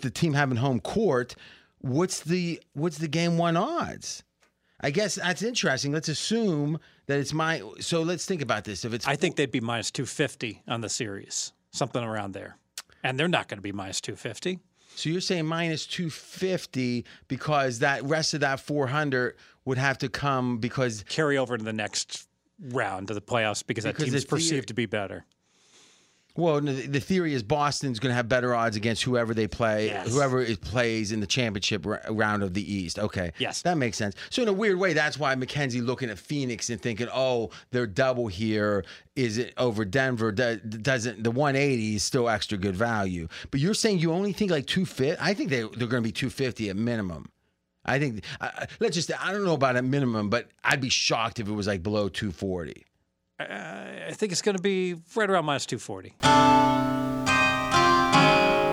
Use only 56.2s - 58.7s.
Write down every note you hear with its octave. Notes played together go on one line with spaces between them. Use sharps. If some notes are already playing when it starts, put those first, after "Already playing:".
C3 D4 A4
G4 C5 D#5
C4 F4 G4
D#3 F#3 G#3 C#4